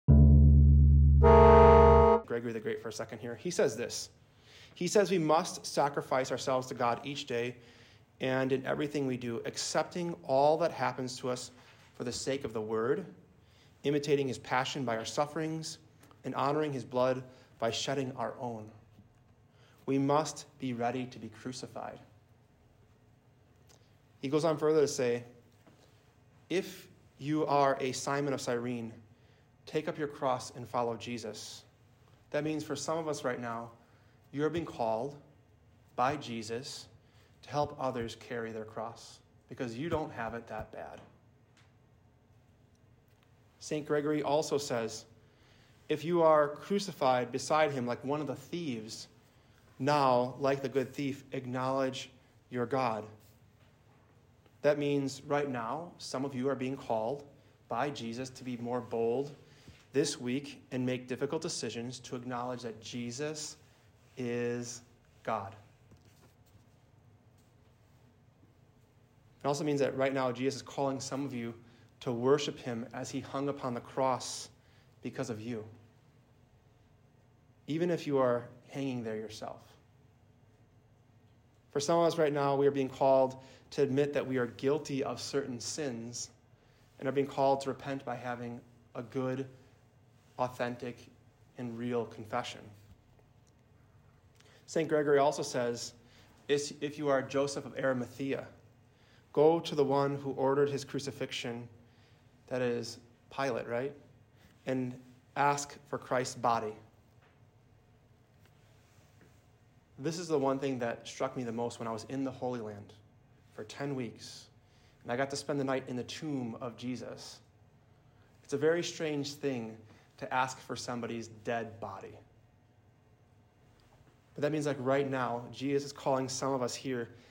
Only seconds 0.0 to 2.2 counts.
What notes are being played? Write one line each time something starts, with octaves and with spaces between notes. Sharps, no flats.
D2 C#3
A3 G#4 A#4